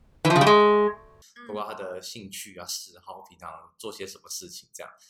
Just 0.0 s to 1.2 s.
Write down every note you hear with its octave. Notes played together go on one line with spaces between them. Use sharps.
E3
F3
C#3
G3
G#3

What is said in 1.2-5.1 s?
包括他的兴趣啊、嗜好，平常做些什么事情这样，